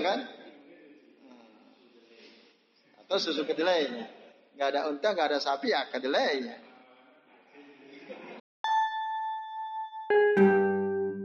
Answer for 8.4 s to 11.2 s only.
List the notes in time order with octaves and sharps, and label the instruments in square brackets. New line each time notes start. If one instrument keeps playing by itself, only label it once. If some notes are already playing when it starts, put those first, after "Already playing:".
[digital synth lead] A5
G#4
[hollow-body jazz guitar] G2 G3 [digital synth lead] G4